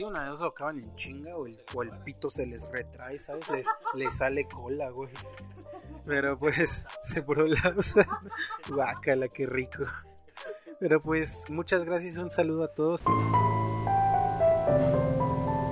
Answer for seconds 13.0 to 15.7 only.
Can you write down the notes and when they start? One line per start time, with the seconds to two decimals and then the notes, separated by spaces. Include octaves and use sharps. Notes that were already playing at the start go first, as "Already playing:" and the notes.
13.06 A1 A2 E3 C6
13.34 B5
13.87 G5
14.14 F#5
14.40 E5
14.67 E1 D2 C3 D5
14.94 C5
15.20 B5
15.47 A5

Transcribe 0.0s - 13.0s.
una de esas acaban en chinga o el, o el pito se les retrae, ¿sabes? Les, les sale cola, güey. Pero pues, se prolapsa. Guácala, qué rico. Pero pues, muchas gracias, un saludo a todos.